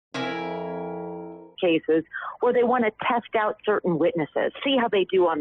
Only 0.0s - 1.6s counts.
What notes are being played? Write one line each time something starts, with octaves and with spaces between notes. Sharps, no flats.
F2 C4 E4 A#4 G#5